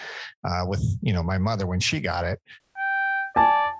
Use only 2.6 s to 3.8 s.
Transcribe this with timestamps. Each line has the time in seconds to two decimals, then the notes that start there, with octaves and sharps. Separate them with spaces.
2.78 G5
3.36 D5 G#5 A5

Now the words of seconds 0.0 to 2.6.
uh, with you know my mother when she got it.